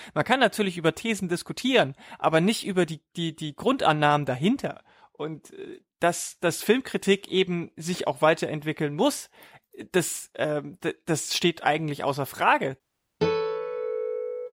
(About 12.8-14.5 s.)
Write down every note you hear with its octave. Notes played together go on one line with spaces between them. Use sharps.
A4 B4 C#5